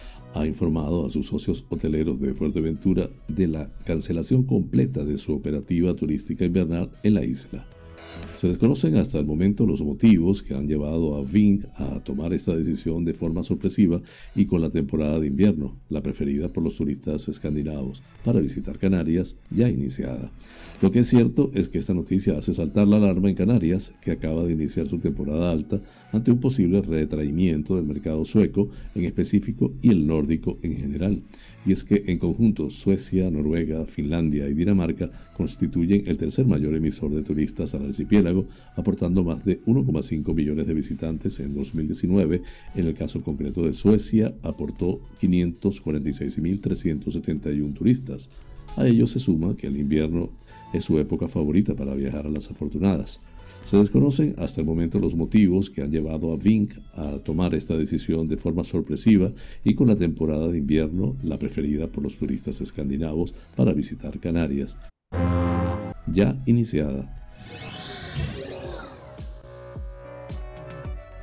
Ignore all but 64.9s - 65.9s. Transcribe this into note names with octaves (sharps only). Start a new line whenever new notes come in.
F2 G#2 F3 C4